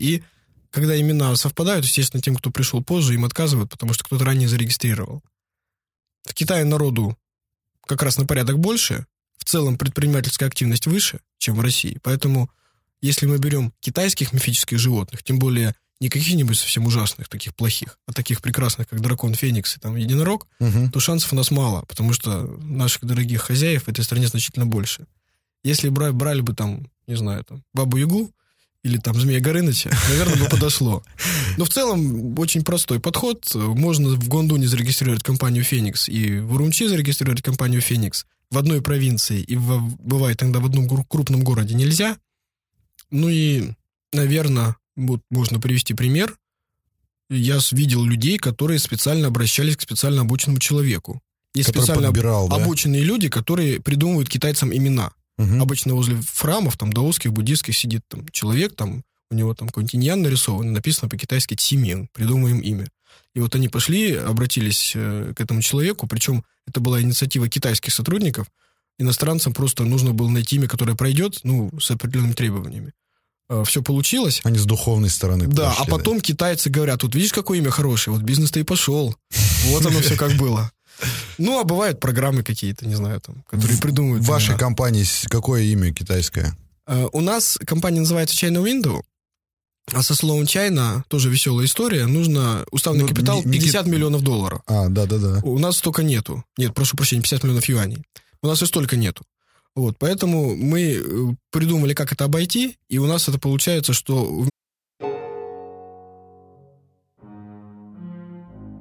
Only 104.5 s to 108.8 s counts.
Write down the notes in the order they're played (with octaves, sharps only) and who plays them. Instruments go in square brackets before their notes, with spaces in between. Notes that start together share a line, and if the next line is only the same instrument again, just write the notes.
[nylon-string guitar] F#2 C#3 G#4 A#4 F#5 A5
[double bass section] G#2
F3
G#1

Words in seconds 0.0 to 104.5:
И когда имена совпадают, естественно, тем, кто пришел позже, им отказывают, потому что кто-то ранее зарегистрировал. В Китае народу как раз на порядок больше, целом предпринимательская активность выше, чем в России. Поэтому, если мы берем китайских мифических животных, тем более не каких-нибудь совсем ужасных, таких плохих, а таких прекрасных, как дракон, феникс и там единорог, Мгм. то шансов у нас мало, потому что наших дорогих хозяев в этой стране значительно больше. Если бра- брали бы там, не знаю, там, Бабу-Ягу или там Змея Горыныча, наверное, бы подошло. Но в целом очень простой подход. Можно в Гондуне зарегистрировать компанию «Феникс» и в Урумчи зарегистрировать компанию «Феникс» в одной провинции, и в- бывает иногда в одном крупном городе нельзя. Ну и, наверное, вот можно привести пример. Я видел людей, которые специально обращались к специально обученному человеку. Есть Который специально подбирал, да? обученные люди, которые придумывают китайцам имена. Мгм. Обычно возле храмов, там, даосских, буддийских сидит там человек, там, у него там какой-нибудь нарисован, написано по-китайски «Тимин», придумаем имя. И вот они пошли, обратились э, к этому человеку, причем это была инициатива китайских сотрудников, иностранцам просто нужно было найти имя, которое пройдет, ну, с определенными требованиями. Все получилось. Они с духовной стороны Да, подошли, а потом китайцы говорят, вот видишь, какое имя хорошее, вот бизнес-то и пошел. Вот оно все как было. Ну, а бывают программы какие-то, не знаю, там, которые придумывают. В вашей имена. компании какое имя китайское? Э, У нас компания называется China Window, а со словом China тоже веселая история. Нужно уставный Ну, капитал не- не 50 миллионов долларов. А, да-да-да. У нас столько нету. Нет, прошу прощения, 50 миллионов юаней. У нас и столько нету. Вот, поэтому мы э, придумали, как это обойти, и у нас это получается, что